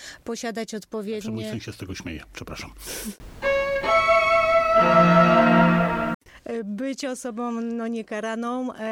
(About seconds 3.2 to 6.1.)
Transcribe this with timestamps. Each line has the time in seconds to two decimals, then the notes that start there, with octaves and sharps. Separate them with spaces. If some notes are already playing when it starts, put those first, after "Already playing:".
3.43 C#5
3.85 E5 C#6
4.77 D#3 F3 A#3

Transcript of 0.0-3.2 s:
posiadać odpowiednie... Mój syn się z tego śmieje, przepraszam.